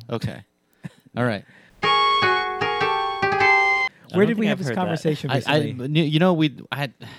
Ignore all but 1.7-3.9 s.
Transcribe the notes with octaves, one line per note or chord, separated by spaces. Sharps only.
G#4 A#4 C#6
F#4 G#4
G#4 A#4 C#6
G4 A4
G4
G#4
G4 A4 C6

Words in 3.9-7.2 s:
Where did we have I've this heard that. conversation I, I recently? knew- you know we I had